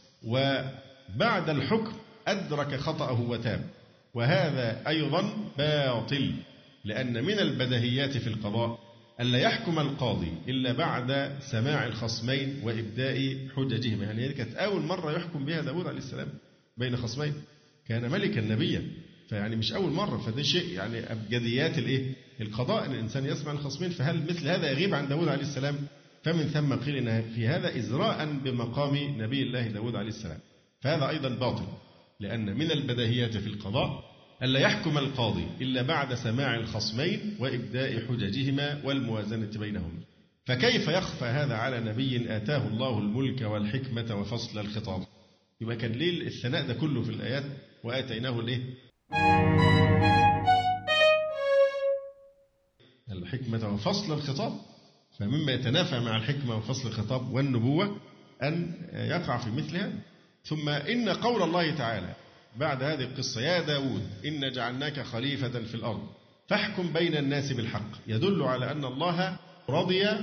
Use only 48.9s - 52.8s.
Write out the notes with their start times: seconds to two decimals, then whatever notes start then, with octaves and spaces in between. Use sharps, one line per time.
49.13 G#1 F#2 D#3 G#5
49.58 B5
50.01 G#5
50.46 F#5
50.89 D#5
51.33 C#5